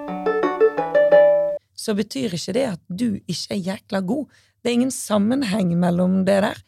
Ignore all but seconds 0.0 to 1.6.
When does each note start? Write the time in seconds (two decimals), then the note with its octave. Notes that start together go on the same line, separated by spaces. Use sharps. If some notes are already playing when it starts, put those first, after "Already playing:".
Already playing: D4
0.08 F#3
0.26 A4
0.43 D4 F#4
0.60 A4
0.77 E3 B4
0.95 D5
1.12 E3 D5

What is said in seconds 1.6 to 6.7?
så betyr ikke det at du ikke er jækla god. Det er ingen sammenheng mellom det der.